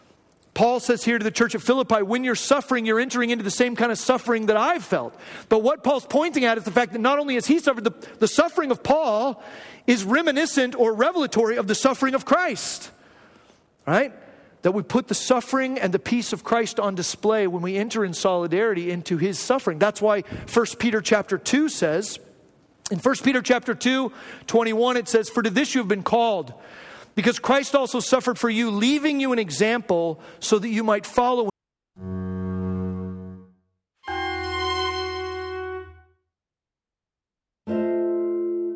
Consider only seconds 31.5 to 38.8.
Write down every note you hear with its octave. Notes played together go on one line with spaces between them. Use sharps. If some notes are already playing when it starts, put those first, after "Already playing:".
F#2
E2 F#4 G5 C6
A3 F4 C5 D#5 E5